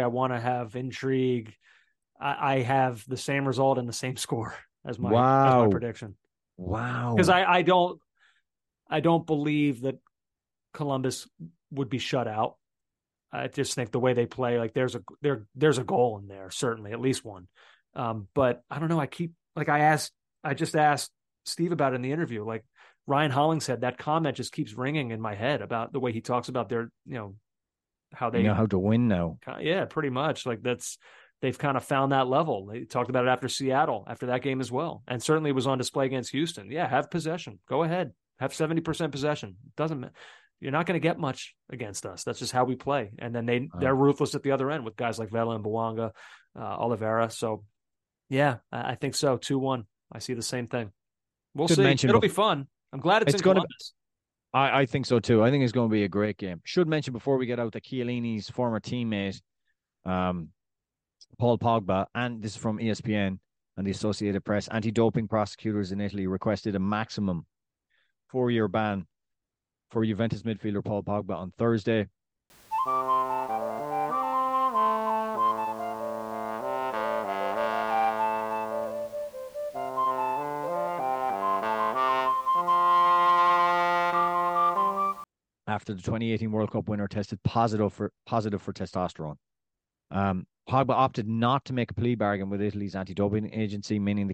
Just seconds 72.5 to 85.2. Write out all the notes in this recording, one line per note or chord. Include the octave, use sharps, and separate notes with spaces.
A5
C6
C3 D6
C6
A5
A2 G5
D5
F5
D3
G5
C4 D6
A5
C6
C6
A3 C6
C6
A5
A2 C6
A5
A2
F5
D5
F5
C3 D5
C5
A2 C5
D5
G2 F5
C5
A2 D5
F5
A5
G5
A5
A5
D5
C5
D5
D5
C5
D5
C3 F5
C6
C3
A5
D3
C5
F3
D5
F5
C3 G5
G5
G2
C6
A2 A5
C6
C3 D6
C6
C6
C6
F3
C6
F3 D6
C6
D6
G3 C6
D6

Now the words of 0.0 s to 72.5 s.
I want to have intrigue. I, I have the same result and the same score as my, as my prediction. Wow. Because I, I don't I don't believe that Columbus would be shut out. I just think the way they play, like there's a there there's a goal in there, certainly, at least one. Um, but I don't know. I keep like I asked I just asked Steve about it in the interview. Like Ryan Hollingshead, that comment just keeps ringing in my head about the way he talks about their, you know, how they They know how to win now. Yeah, pretty much. Like that's they've kind of found that level. They talked about it after Seattle, after that game as well, and certainly it was on display against Houston. Yeah, have possession. Go ahead, have seventy percent possession. Doesn't you're not going to get much against us. That's just how we play. And then they they're ruthless at the other end with guys like Vela and Bouanga, uh, Oliveira. So yeah, I, I think so. Two one. I see the same thing. We'll see. It'll be fun. I'm glad it's, It's gonna- Columbus. I, I think so too. I think it's going to be a great game. Should mention before we get out that Chiellini's former teammate, um, Paul Pogba, and this is from ESPN and the Associated Press, anti-doping prosecutors in Italy requested a maximum four-year ban for Juventus midfielder Paul Pogba on Thursday